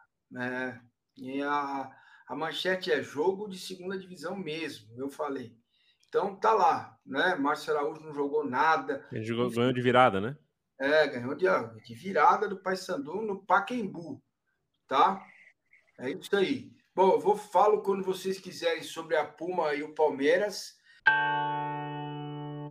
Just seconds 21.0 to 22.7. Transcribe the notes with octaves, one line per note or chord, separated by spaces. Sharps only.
D3 F#4 A#4 A5 G6